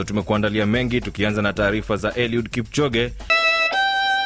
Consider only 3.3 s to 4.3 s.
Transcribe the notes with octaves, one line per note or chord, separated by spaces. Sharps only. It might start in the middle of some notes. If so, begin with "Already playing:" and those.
Already playing: E5
G5